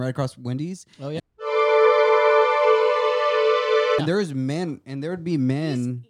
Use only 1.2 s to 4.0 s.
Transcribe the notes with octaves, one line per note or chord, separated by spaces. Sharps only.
A4 B4 D5 C6 D6